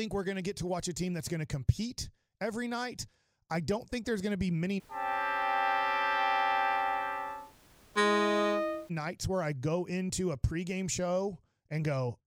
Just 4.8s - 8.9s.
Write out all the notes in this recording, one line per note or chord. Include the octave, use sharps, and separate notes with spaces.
C4 C#4 G4 G5 A5
G#3 E4 D#5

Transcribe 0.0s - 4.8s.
think we're going to get to watch a team that's going to compete every night. I don't think there's going to be many